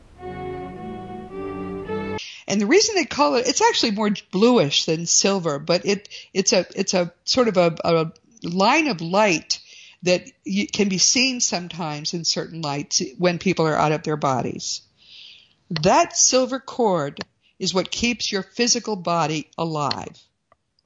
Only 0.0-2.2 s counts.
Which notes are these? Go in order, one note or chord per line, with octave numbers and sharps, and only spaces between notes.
E2 C#3 F#3 F#4
A2 E3 G3 F#4
F#2 D3 F#3 G4
G2 E3 G3 A4